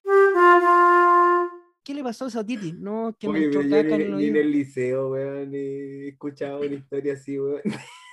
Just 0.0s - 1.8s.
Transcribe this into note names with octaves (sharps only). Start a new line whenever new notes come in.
G4
F4
F4